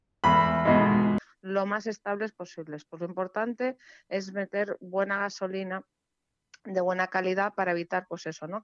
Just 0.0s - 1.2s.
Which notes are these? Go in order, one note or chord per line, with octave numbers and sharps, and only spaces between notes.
E2 B5
B2 G#3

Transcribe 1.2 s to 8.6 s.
lo más estables posibles, pues lo importante es meter buena gasolina de buena calidad para evitar pues eso, ¿no?